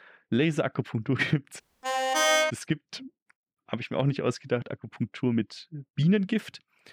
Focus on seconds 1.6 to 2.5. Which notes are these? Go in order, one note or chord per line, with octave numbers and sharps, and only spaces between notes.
C4
D#4